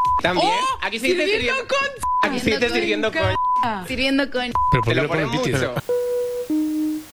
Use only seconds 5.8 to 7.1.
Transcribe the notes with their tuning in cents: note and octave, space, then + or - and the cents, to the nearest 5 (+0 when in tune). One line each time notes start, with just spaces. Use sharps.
B4 -15
D#4 -20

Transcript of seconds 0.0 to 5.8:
También, ¡Oh! aquí se dice sirviendo, con... Aquí se dice sirviendo con... Sirviendo con. Pero ¿por qué lo ponen mucho?